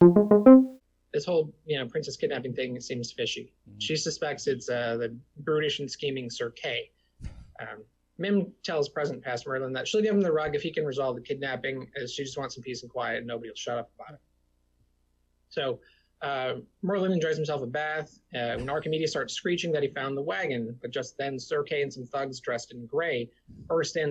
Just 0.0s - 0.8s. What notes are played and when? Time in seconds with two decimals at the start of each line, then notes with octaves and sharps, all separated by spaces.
0.01 F3
0.16 G#3
0.31 G#3
0.46 C4